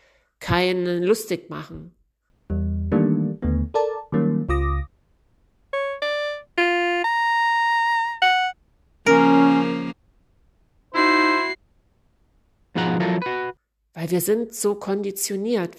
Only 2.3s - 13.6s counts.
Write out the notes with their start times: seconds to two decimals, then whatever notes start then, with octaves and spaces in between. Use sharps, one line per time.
2.50 E2 G3
2.92 D#3 E3 G3 A3 A#3 D4
3.42 D#2 D3 A3 B3
3.74 A4 A#4 D5 A5
4.12 D#3 F#3 G3 A#3 C#4
4.49 C#2 C#3 F4 D6 D#6 A#6
5.73 C#5
6.02 D5
6.58 F4
7.04 A#5
8.22 F#5
9.06 C#3 F3 A#3 C#4 A#4
10.94 D#4 E4 F#4 C5 C7
12.75 G#2 B2 F3 G#3 F#5 A#5
13.00 F3 F#3 E4 F4 A4 A#4
13.22 F#4 B4